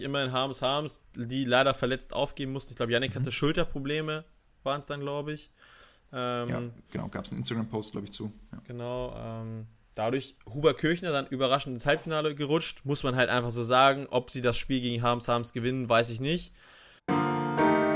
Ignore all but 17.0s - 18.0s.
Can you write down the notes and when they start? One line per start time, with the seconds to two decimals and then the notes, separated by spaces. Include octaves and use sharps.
17.08 D3 F3 A#3
17.57 D#3 A3 D#4 G4 A#4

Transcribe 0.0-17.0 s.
Immerhin Harms Harms, die leider verletzt aufgeben mussten. Ich glaube, Yannick mhm. hatte Schulterprobleme, waren es dann, glaube ich. Ähm, ja, genau, gab es einen Instagram-Post, glaube ich, zu. Ja. Genau, ähm, dadurch Huber Kirchner dann überraschend ins Halbfinale gerutscht, muss man halt einfach so sagen. Ob sie das Spiel gegen Harms Harms gewinnen, weiß ich nicht.